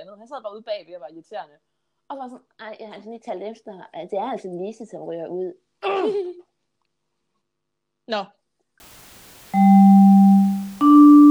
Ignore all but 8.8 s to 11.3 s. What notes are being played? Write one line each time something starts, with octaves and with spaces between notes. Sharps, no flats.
G3
D4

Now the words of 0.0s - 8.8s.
det andet. Han sad bare ude bagved og var irriterende. Og så var sådan, ej, jeg har altså lige talt efter. Det er altså Lise, som ryger ud. Nå.